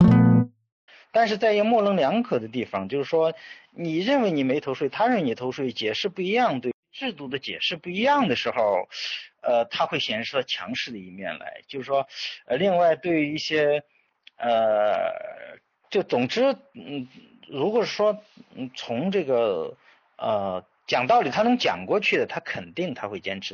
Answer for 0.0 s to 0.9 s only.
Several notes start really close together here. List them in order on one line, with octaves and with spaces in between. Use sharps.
F3 A3 A#2 B3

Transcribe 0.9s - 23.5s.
但是在一个模棱两可的地方，就是说你认为你没偷税，他认为你偷税，解释不一样，对制度的解释不一样的时候，呃，他会显示出强势的一面来，就是说，呃，另外对于一些，呃，就总之，嗯，如果说，嗯，从这个，呃。讲道理，他能讲过去的，他肯定他会坚持。